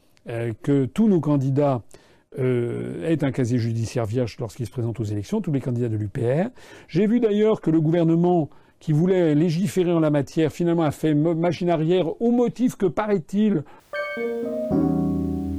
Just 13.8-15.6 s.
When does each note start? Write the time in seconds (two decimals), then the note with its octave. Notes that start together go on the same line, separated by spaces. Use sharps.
13.93 D5 G6 C#7
14.17 A#3
14.43 C4 D#5
14.71 E2 G3 C#4 D#4 F#4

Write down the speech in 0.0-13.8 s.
euh, que tous nos candidats euh, aient un casier judiciaire vierge lorsqu'ils se présentent aux élections, tous les candidats de l'UPR. J'ai vu d'ailleurs que le gouvernement qui voulait légiférer en la matière, finalement a fait machine arrière au motif que, paraît-il,